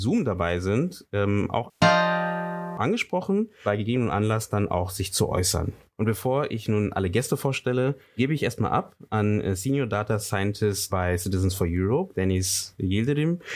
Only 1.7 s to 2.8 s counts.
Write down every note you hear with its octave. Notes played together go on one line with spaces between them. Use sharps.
F3 G4 D5 D#5 F5 A#5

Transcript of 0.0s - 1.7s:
Zoom dabei sind, ähm, auch